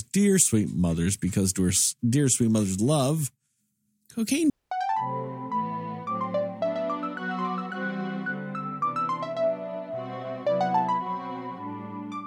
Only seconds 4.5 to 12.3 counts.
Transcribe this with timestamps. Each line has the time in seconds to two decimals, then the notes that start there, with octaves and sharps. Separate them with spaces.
4.71 F#5
4.81 G5
4.89 A5
4.96 C3 F#3 A3 C4 B5
5.52 A2 E3 B3 B5
6.07 A2 F#3 C4 D6
6.21 C6
6.34 D5
6.62 F#3 B3 D4 E5
6.76 E5
6.90 D6
7.03 E6
7.17 F#3 B3 F#4 F#6
7.31 E6
7.39 C6
7.44 D6
7.58 E6
7.71 E3 G3 C4 F#4 F#6
8.26 D3 G3 C4 F#6
8.55 E6
8.82 C3 E3 B3 D4 D6
8.96 E6
9.09 C6
9.22 E5
9.36 F#3 B3 D4 E5
9.91 B2 G3 C4 F#4
10.46 C3 F#3 B3 E4 D5
10.61 F#5
10.74 A5
10.89 B5
11.02 B2 F#3 C4 F#4
11.57 A2 G3 D4
12.12 D6